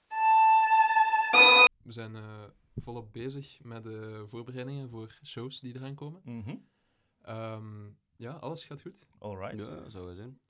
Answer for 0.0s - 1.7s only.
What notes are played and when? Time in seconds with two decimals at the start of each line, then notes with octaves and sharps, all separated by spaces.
0.15 A5
1.34 B4 D#6